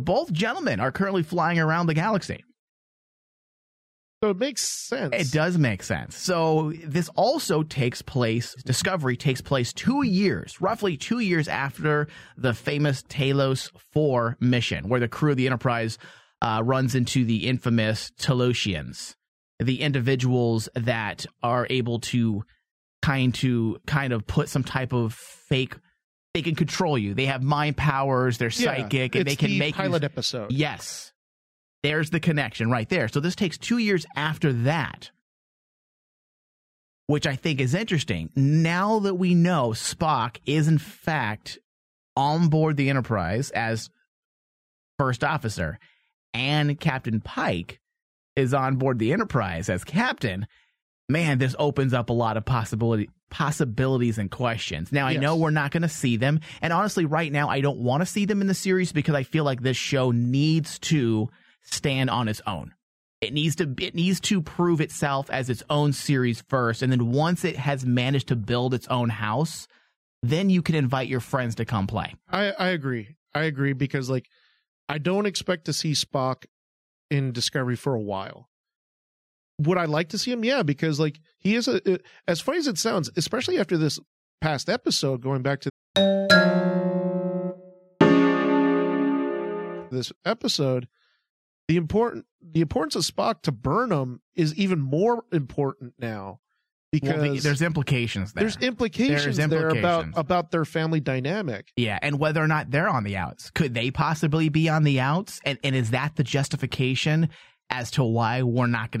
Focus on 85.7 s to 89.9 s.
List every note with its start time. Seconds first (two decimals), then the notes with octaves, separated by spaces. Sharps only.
85.96 G3 D5
86.30 F3 F#3 D#5 F6 G#6
88.01 F3 G#3 C#4 D4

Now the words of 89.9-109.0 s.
this episode, the important the importance of Spock to Burnham is even more important now because Well, the- there's implications there. there's implications There's there about implications. about their family dynamic. Yeah, and whether or not they're on the outs. Could they possibly be on the outs? And and is that the justification as to why we're not going